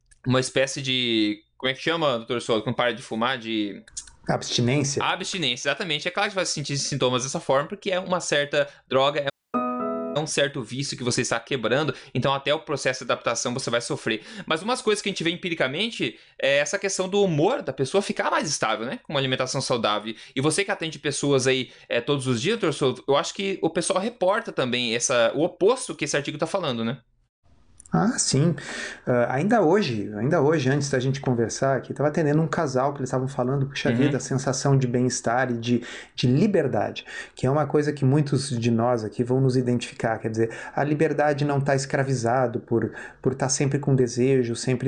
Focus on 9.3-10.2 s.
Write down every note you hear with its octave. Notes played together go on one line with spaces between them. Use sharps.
B3 D#5 D#6
G#3 E5 E6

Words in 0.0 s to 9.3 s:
uma espécie de. Como é que chama, doutor Souza, quando para de fumar? De. Abstinência. Abstinência, exatamente. É claro que você vai sentir sintomas dessa forma, porque é uma certa droga, é